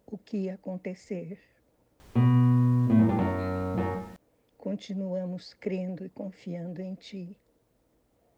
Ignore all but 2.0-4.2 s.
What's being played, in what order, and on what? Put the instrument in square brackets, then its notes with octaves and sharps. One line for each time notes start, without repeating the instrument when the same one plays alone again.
[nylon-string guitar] B2
A2
F#2
G2
F#2
F#2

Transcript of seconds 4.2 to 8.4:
continuamos crendo e confiando em Ti.